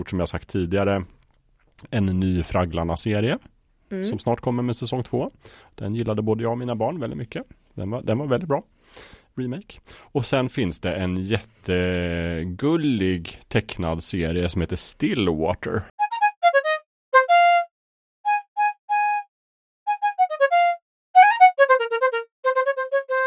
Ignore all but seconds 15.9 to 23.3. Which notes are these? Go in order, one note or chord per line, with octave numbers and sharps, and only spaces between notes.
G#5
A#5
G#5
F5
C#5
D#5
C5
F5
G#5
G#5
G#5
G#5
G#5
F#5
D#5
C#5
F5
F#5
G#5
A#5
F#5
C#5
C5
A#4
A#4
C5
A#4
C5
C5
C#5
C5
C#5
C5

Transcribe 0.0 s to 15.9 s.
gjort som jag sagt tidigare en ny Fragglarna-serie. Mm. Som snart kommer med säsong två. Den gillade både jag och mina barn väldigt mycket. Den var, den var väldigt bra. Remake. Och sen finns det en jättegullig tecknad serie som heter Stillwater.